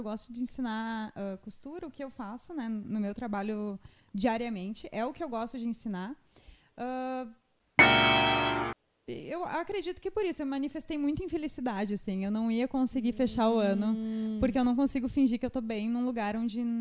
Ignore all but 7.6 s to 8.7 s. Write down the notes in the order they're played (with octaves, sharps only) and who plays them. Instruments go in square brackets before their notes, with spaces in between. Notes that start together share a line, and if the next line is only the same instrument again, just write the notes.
[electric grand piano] C#2 A#2 [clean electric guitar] D4 F#4 A#4 [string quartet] E5 G5 [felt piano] C#7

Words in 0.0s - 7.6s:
eu gosto de ensinar ah, costura, o que eu faço né, no meu trabalho diariamente. É o que eu gosto de ensinar. Ah,